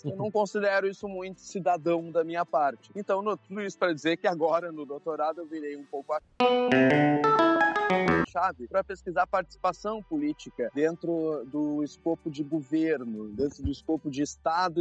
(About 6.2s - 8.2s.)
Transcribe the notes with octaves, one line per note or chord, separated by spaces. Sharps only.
B3
C3
D3
A4
E4
G#5
G#4
F#3
E2